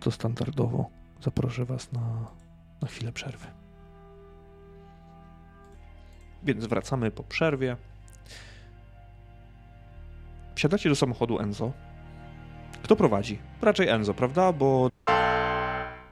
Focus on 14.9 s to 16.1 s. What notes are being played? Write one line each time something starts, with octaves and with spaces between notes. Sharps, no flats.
B1 A4 F5 G5 C6 E6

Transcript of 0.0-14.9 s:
to standardowo zaproszę Was na, na chwilę przerwy. Więc wracamy po przerwie. Wsiadacie do samochodu Enzo. Kto prowadzi? Raczej Enzo, prawda? Bo